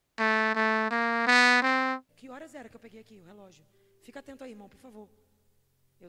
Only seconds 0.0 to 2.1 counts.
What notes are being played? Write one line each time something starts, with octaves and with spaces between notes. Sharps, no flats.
A3
A3
A#3
B3
C4